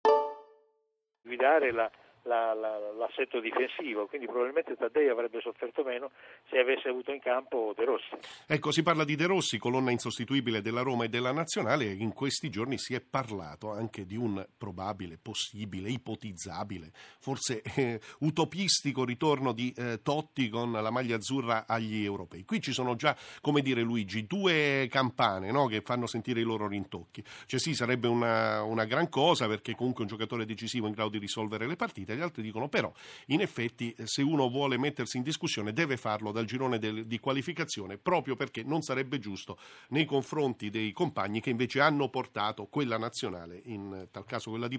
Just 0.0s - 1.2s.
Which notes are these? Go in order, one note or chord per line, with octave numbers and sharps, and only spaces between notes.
A4 D5